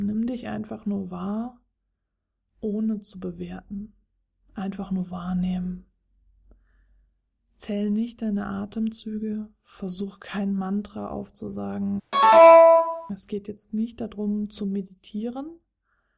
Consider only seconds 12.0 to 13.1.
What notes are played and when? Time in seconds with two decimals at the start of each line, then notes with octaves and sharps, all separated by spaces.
12.13 C#5
12.22 A4
12.32 E4